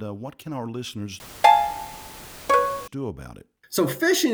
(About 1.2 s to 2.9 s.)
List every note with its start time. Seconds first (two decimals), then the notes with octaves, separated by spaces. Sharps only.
1.44 F5 G#5 A5
2.49 B4 C#5